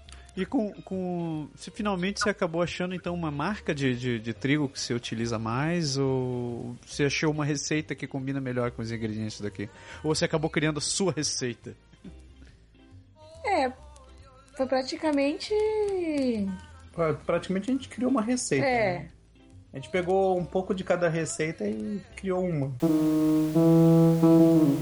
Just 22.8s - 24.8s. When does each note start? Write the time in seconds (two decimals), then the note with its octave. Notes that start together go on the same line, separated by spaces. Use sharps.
22.82 E3
22.88 D#3
23.55 E3
24.22 E3
24.39 E3
24.56 D#3
24.65 C#3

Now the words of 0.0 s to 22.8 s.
E com, com. Se finalmente você acabou achando então uma marca de, de, de trigo que você utiliza mais? Ou você achou uma receita que combina melhor com os ingredientes daqui? Ou você acabou criando a sua receita? É, foi praticamente. Pra- Praticamente a gente criou uma receita. É. né? A gente pegou um pouco de cada receita e criou uma.